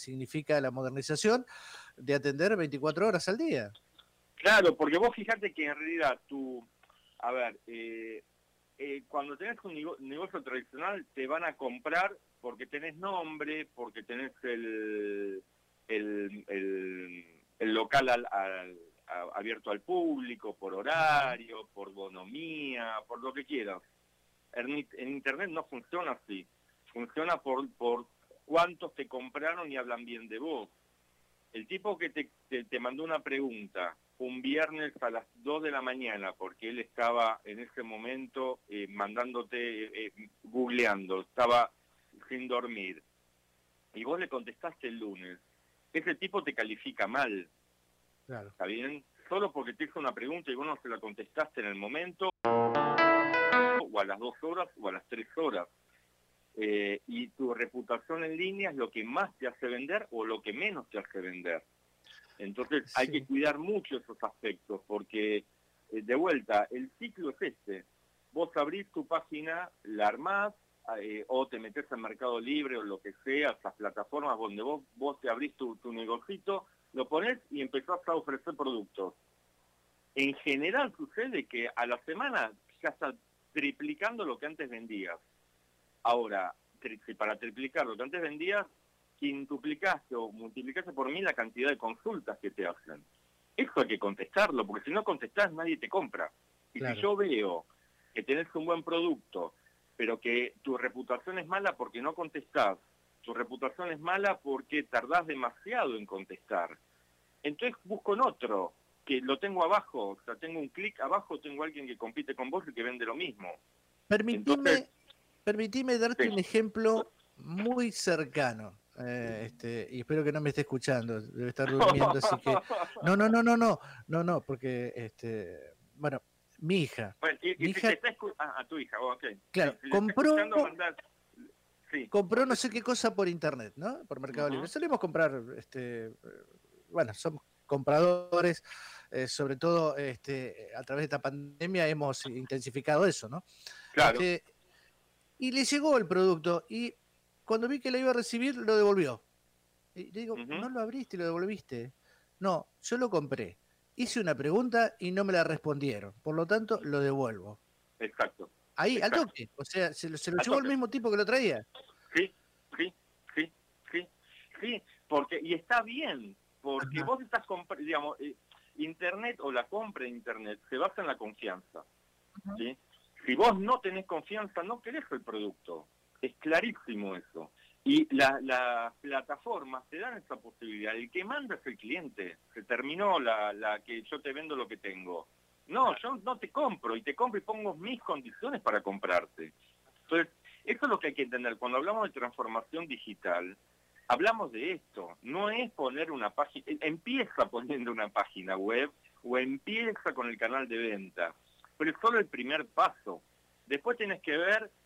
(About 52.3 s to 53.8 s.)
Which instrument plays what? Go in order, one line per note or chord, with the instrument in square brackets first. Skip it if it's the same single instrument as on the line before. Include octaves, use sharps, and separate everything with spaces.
[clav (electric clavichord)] A#2
D3
E4
B4
B3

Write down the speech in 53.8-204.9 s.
o a las dos horas, o a las tres horas. Eh, y tu reputación en línea es lo que más te hace vender o lo que menos te hace vender. Entonces hay que cuidar mucho esos aspectos, porque eh, de vuelta, el ciclo es este. Vos abrís tu página, la armás, eh, o te metes en Mercado Libre o lo que sea, esas plataformas donde vos, vos te abrís tu, tu negocito, lo pones y empezás a ofrecer productos. En general sucede que a la semana ya estás triplicando lo que antes vendías. Ahora, para triplicar lo que antes vendías, quintuplicaste o multiplicaste por mil la cantidad de consultas que te hacen. Eso hay que contestarlo, porque si no contestás nadie te compra. Y si yo veo que tenés un buen producto, pero que tu reputación es mala porque no contestás, tu reputación es mala porque tardás demasiado en contestar, entonces busco en otro, que lo tengo abajo, o sea, tengo un clic abajo, tengo alguien que compite con vos y que vende lo mismo. Permitime, permitime darte un ejemplo muy cercano. Eh, este, y espero que no me esté escuchando, debe estar durmiendo, así que no, no, no, no, no, no, no, porque este, bueno, mi hija, bueno, y, mi hija, está ah, a tu hija, oh, claro, compró, compró no sé qué cosa por internet, ¿no? Por Mercado Libre. Solemos comprar, este, bueno, somos compradores, eh, sobre todo este, a través de esta pandemia hemos intensificado eso, ¿no? Claro. Este, y le llegó el producto y cuando vi que la iba a recibir, lo devolvió. Y le digo, no lo abriste y lo devolviste. No, yo lo compré. Hice una pregunta y no me la respondieron. Por lo tanto, lo devuelvo. Exacto. Ahí, al toque. O sea, se, lo, se llevó el mismo tipo que lo traía. Sí, sí, sí, sí. Sí, porque, y está bien, porque vos estás comprando, digamos, eh, Internet o la compra de Internet se basa en la confianza. ¿sí? Si vos no tenés confianza, no querés el producto. Es clarísimo eso. Y las la plataformas te dan esa posibilidad. El que manda es el cliente. Se terminó la, la que yo te vendo lo que tengo. No, yo no te compro y te compro y pongo mis condiciones para comprarte. Entonces, eso es lo que hay que entender. Cuando hablamos de transformación digital, hablamos de esto. No es poner una página, empieza poniendo una página web o empieza con el canal de venta. Pero es solo el primer paso. Después tienes que ver